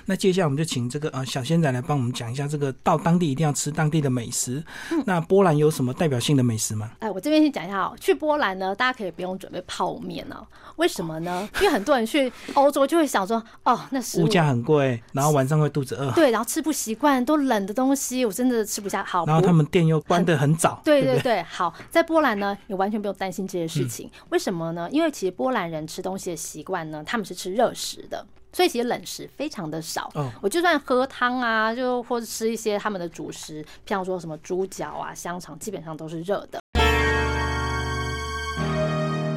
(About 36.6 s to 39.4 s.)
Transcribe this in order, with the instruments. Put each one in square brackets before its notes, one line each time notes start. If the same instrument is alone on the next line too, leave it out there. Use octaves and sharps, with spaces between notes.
[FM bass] D2 [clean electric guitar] B2 D4 [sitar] A#3 A4 [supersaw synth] C#6 G6
[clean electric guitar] D#2 G3 [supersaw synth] D#5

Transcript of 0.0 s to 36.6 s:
那接下来我们就请这个呃小仙仔来帮我们讲一下这个到当地一定要吃当地的美食。那波兰有什么代表性的美食吗？哎，我这边先讲一下哦，去波兰呢，大家可以不用准备泡面哦。为什么呢？因为很多人去欧洲就会想说，哦，那食物物价很贵，然后晚上会肚子饿，对，然后吃不习惯，都冷的东西，我真的吃不下。好，然后他们店又关得很早，对对对？对对，好，在波兰呢，你完全不用担心这些事情。为什么呢？因为其实波兰人吃东西的习惯呢，他们是吃热食的。所以其实冷食非常的少。哦我就算喝汤啊，就或者吃一些他们的主食，譬如说什么猪脚啊、香肠，基本上都是热的。